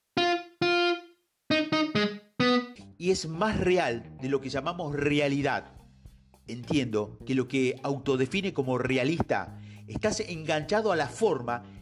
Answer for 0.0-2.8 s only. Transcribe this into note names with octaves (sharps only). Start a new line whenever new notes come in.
F4
F4
D#4
D#4
G#3
B3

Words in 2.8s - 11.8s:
y es más real de lo que llamamos realidad. Entiendo que lo que autodefine como realista estás enganchado a la forma